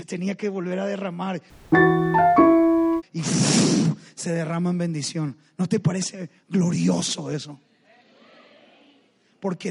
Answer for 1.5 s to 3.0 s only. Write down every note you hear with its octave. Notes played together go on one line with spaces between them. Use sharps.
E3 F#4 A6
F5 A5
E4 C#6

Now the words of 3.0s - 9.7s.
y se derrama en bendición. ¿No te parece glorioso eso? Porque